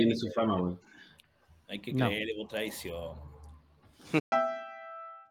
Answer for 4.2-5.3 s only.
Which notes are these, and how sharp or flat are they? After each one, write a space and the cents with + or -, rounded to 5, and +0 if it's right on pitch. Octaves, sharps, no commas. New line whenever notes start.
E5 +0 G5 +0